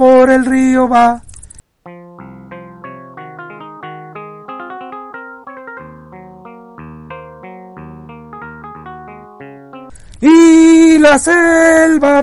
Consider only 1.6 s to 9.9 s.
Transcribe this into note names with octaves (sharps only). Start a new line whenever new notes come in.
F3
C2
F3 C5
C3 C#5
D#3 F#4
F4
G#3
D#4
D#3 F#4
G#3 G#4
C4 G#4
F4
F#4
C4
G#4
C4 A#4
C4 C#5
C5
A#4
D#2 C5
F#3
A#3
D#2
A#3 C5
F#3
D#2
A#3
G#4
D#2 A#4
G#4
D#2
F#4
G#3
C#3
C4